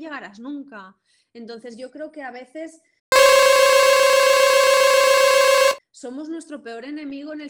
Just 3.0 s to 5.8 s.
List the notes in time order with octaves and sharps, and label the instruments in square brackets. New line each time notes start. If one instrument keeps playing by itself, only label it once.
[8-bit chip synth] C5 C#5